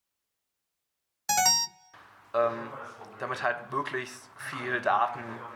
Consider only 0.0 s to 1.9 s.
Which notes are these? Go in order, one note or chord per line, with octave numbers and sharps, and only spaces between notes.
G#5
F#5
A#5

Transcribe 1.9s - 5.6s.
ähm, damit halt möglichst viel Daten